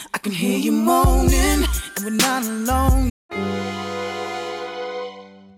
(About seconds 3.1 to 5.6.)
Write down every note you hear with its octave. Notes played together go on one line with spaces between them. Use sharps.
G2 G#3 F4 G#4 B4 F#5 C6 C7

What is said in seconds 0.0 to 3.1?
I can hear you moaning, and we're not alone.